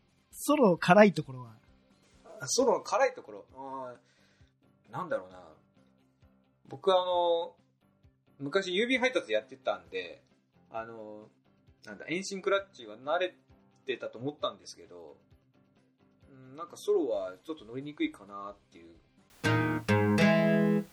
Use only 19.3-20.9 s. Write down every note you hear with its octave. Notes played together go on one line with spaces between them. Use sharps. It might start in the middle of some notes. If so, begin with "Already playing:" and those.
E2 A#2 D#4
G#2
E3 G#3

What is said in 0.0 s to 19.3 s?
ソロ辛いところは。あソロの辛いところ？うんなんだろうな。僕あの、昔郵便配達やってたんで、あの、なんだ、遠心クラッチは慣れてたと思ったんですけど、うんなんかソロはちょっと乗りにくいかなっていう